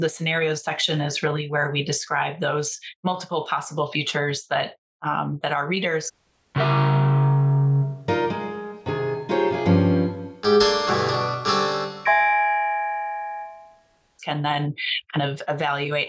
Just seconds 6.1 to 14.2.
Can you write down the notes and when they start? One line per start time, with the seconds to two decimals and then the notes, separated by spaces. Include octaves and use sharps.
6.56 C#3 A#4 E5
8.08 D#4 F4 A#4 D5
8.30 G#3
8.86 C3 D#3 G#4
9.29 D#4 F4 G4 G#4 C5 C#5
9.51 C3 F4 G#4
9.65 G2 F3 C4 C#4
10.44 G#2 G4
10.60 A#3 D4 A4 G#5 C6 C#6
10.87 D2 G2 B2 E3
11.09 B2 D4
11.45 D3 G3 C4 C#4 A4
12.05 E5 G#5 C6 G#6 A#6 D7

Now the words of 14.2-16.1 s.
can then kind of evaluate